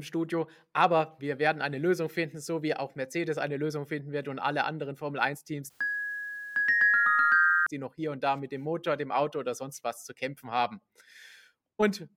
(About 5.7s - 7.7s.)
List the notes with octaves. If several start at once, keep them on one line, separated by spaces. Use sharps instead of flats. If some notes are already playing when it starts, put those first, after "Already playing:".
G#6
G#6
A#6
G#6
F6
D#6
F6
G6